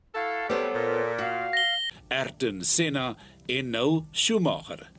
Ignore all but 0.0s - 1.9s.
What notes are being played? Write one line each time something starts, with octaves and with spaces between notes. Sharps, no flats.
E4 F#4 A4 F5
C3 F#3 G3 B3 A4 C5 C#5
A#2
F#4 F5
A#6 G7